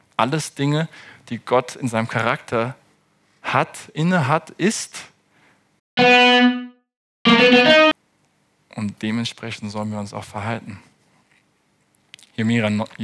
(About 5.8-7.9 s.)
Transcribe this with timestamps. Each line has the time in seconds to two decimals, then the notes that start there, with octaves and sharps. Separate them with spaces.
5.99 B3
7.27 A#3
7.40 B3
7.53 B3
7.66 D#4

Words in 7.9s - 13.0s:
Und dementsprechend sollen wir uns auch verhalten. Jeremia